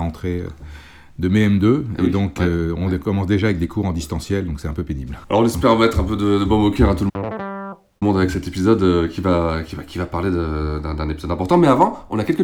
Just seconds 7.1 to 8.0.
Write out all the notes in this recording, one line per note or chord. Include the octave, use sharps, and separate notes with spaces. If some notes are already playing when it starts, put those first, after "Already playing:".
G2
A2
A3
G3